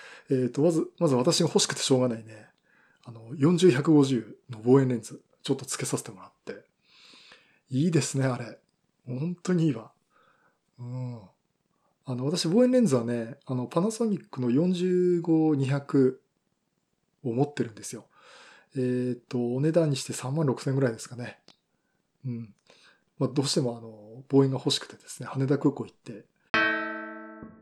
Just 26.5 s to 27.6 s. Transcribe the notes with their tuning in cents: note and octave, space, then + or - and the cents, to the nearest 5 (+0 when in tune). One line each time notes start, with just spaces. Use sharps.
A3 +0 E4 -35 D#5 +0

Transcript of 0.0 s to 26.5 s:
えっ、ー、と、まず、まず私が欲しくてしょうがないね、あの、40-150の望遠レンズ、ちょっとつけさせてもらって。いいですね、あれ。本当にいいわ。うん。あの、私、望遠レンズはね、あの、パナソニックの45-200 を持ってるんですよ。えっ、と、お値段にして3万6千ぐらいですかね。うん。まあ、どうしてもあの、望遠が欲しくてですね、羽田空港行って、